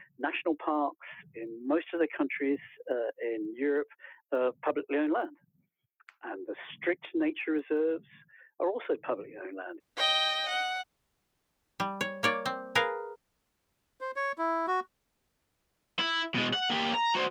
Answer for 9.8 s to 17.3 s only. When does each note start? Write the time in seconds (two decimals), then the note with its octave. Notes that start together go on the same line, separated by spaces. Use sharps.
9.97 D#5 G5
10.48 F#5
11.80 G3
12.01 C#5
12.23 A#3 C#5 D5
12.46 C4
12.75 G#4 A#4 B4 F5
14.01 C5
14.16 C#5
14.38 E4
14.67 F#4
15.99 E4
16.35 B2 G#3
16.53 F#5
16.70 A#3 G4
16.94 A#5
17.15 F#4 C5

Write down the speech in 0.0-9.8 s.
national parks in most of the countries uh, in Europe are publicly owned land and the strict nature reserves are also publicly owned land.